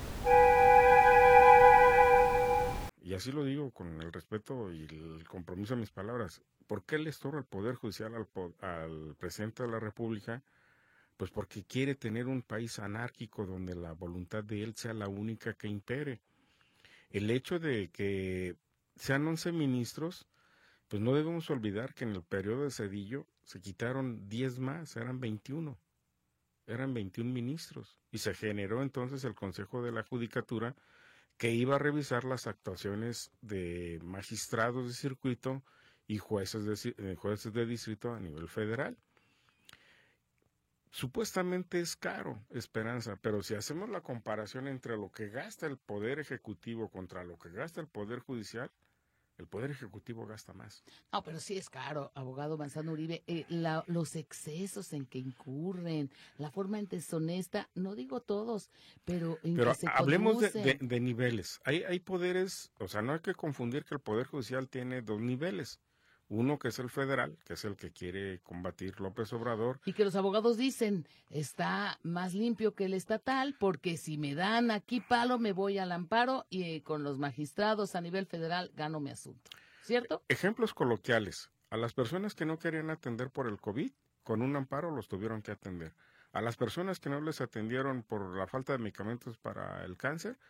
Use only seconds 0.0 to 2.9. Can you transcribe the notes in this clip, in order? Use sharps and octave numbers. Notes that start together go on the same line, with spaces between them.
B4 G5 G#5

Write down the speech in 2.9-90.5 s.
Y así lo digo con el respeto y el compromiso de mis palabras. ¿Por qué le estorba el Poder Judicial al, al presidente de la República? Pues porque quiere tener un país anárquico donde la voluntad de él sea la única que impere. El hecho de que sean 11 ministros, pues no debemos olvidar que en el periodo de Cedillo se quitaron 10 más, eran 21. Eran 21 ministros. Y se generó entonces el Consejo de la Judicatura que iba a revisar las actuaciones de magistrados de circuito y jueces de, eh, jueces de distrito a nivel federal supuestamente es caro, Esperanza, pero si hacemos la comparación entre lo que gasta el Poder Ejecutivo contra lo que gasta el Poder Judicial, el Poder Ejecutivo gasta más. No, pero sí es caro, abogado Manzano Uribe. Eh, los excesos en que incurren, la forma en deshonesta, no digo todos, pero en pero que se hablemos de, de, niveles. Hay, hay poderes, o sea, no hay que confundir que el Poder Judicial tiene dos niveles. Uno que es el federal, que es el que quiere combatir López Obrador. Y que los abogados dicen, está más limpio que el estatal, porque si me dan aquí palo, me voy al amparo y eh, con los magistrados a nivel federal gano mi asunto. ¿Cierto? Ejemplos coloquiales. A las personas que no querían atender por el COVID, con un amparo los tuvieron que atender. A las personas que no les atendieron por la falta de medicamentos para el cáncer,